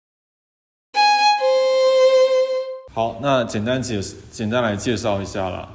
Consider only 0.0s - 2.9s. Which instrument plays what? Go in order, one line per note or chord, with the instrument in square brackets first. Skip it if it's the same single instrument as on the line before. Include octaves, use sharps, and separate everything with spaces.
[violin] G#5
C5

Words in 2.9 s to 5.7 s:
好，那简单解简单来介绍一下啦。